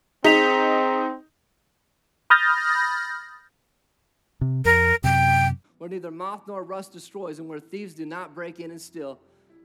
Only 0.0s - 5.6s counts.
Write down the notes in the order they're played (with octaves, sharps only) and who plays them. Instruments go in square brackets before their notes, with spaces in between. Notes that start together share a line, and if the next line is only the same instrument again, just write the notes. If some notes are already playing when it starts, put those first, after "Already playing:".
[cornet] C4 [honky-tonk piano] D#4 [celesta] G#4 B6 F7
[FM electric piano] B5 D#6 F6 G6 A6 A#6
[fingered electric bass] C3
[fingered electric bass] F2 [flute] A#4
[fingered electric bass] F#2 C3 [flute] G5